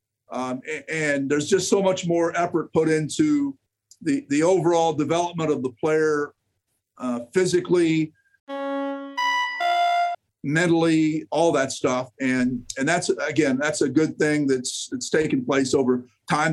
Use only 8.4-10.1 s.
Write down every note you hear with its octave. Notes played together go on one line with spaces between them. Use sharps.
C#4
B5
F5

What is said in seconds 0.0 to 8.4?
um, and there's just so much more effort put into the the overall development of the player uh, physically